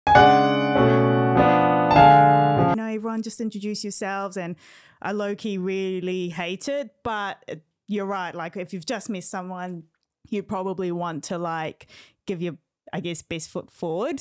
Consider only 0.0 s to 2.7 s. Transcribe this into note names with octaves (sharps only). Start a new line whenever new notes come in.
G#5
C#3 G#3 D4 D5 F#5
B2 A3 C#4
F3 B3 D4
A5
D3 G#3 D4 F5 G#5
C#3 F3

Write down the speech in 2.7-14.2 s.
know, everyone just introduce yourselves. And I low key really hate it. But it- you're right. Like if you've just missed someone, you probably want to like give your I guess best foot forward.